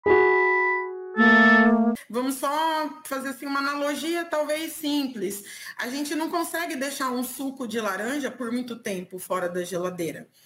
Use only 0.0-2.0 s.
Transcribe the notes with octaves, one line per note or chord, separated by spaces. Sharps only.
F#4 G#4 B5
A3 A#3 A4